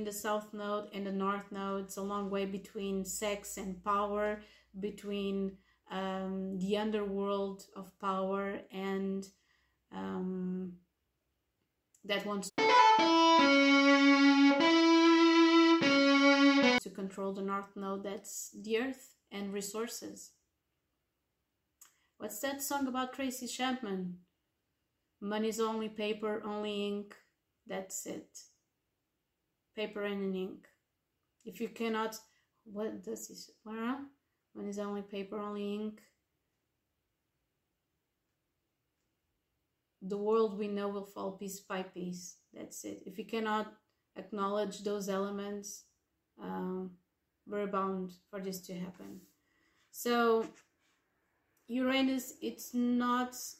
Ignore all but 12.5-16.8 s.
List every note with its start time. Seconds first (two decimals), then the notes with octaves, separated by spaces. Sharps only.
12.59 A4
12.69 B4
12.79 A4
12.99 E4
13.39 C#4
14.60 E4
15.83 C#4
16.63 B3